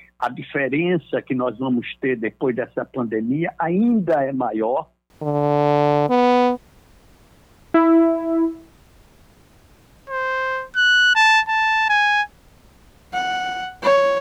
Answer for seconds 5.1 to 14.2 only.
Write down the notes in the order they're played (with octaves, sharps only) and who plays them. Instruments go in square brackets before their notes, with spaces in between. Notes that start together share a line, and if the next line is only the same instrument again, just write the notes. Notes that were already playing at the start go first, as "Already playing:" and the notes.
[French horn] D3
B3
[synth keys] E4
[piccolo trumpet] C5
F#6
A5
A5
G#5
[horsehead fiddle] F#5
C#5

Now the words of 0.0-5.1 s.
a diferença que nós vamos ter depois dessa pandemia ainda é maior,